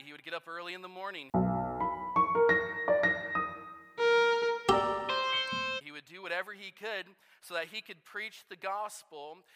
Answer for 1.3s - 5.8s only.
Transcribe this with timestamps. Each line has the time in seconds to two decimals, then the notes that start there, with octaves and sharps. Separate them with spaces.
1.34 B1
1.80 B5
2.16 C#6
2.35 A#4
2.49 A#6
2.88 D5
3.03 A#6
3.35 D#6
3.99 A#4
4.69 G4 D5 A#5 E6
5.09 C5
5.33 C#7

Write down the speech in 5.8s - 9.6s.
He would do whatever he could so that he could preach the gospel